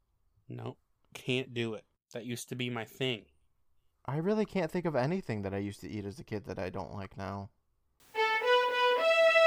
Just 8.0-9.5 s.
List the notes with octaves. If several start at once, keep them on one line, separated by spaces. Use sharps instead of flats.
A4
B4
B4
E5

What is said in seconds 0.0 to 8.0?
Nope, can't do it. That used to be my thing. I really can't think of anything that I used to eat as a kid that I don't like now.